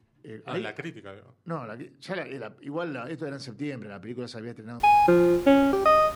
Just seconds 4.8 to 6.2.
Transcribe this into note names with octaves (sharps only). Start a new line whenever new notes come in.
G#5
F3
C#4
G4
D#5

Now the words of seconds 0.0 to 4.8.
Eh, Ah, ahí- la crítica, digo. no, la, ya la- la- igual esto era en septiembre, la película se había estrenado